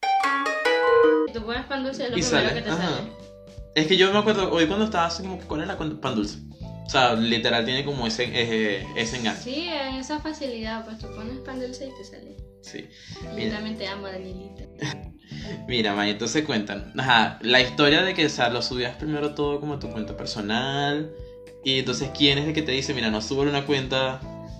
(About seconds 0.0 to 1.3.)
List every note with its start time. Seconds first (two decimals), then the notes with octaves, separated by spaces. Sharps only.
0.03 G5
0.20 C#4 D6
0.46 D#5
0.65 E4 B4 G#5
0.83 A#4 C6
1.03 D#4 A#4